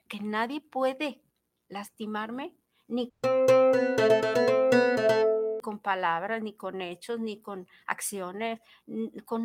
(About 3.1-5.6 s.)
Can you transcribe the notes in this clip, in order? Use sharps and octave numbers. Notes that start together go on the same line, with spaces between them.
C4
C4
B3
A3
A3
A3
B3
C4
B3
A3
A3